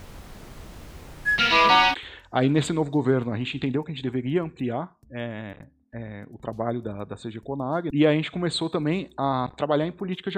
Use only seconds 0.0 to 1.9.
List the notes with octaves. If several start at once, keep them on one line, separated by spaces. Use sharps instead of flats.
G#6
A#3 B3 F6
G#3 E4 B4 D6
C#4 F#5 A#5